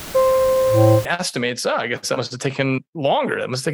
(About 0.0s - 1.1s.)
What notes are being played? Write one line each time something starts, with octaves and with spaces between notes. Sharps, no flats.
C5
A2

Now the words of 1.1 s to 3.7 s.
estimates, oh, I guess that must have taken longer. That must have